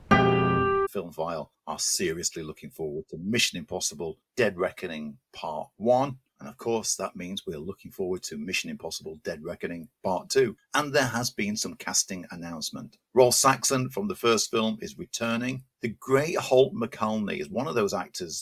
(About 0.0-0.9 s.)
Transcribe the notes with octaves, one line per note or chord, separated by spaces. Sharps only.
F2 B2 G#3 G4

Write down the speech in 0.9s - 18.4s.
Film File are seriously looking forward to Mission Impossible Dead Reckoning Part 1. And of course, that means we're looking forward to Mission Impossible Dead Reckoning Part 2. And there has been some casting announcement. Rolf Saxon from the first film is returning. The great Holt McCallany is one of those actors